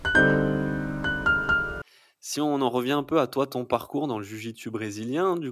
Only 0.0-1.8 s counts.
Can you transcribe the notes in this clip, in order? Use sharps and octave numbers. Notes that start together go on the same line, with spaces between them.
F#6
D3 G3 C4 D#4 G6
F#6
F6
F6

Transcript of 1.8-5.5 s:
Si on en revient un peu à toi, ton parcours dans le jiu-jitsu brésilien, du